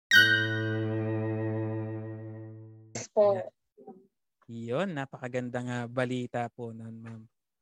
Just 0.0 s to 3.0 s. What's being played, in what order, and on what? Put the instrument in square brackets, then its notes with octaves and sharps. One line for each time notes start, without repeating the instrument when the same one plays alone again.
[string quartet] A2 [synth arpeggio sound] F#6 G6 A#6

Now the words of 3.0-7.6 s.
Yes po. Iyon, napakagandang uh, balita po noon, ma'am.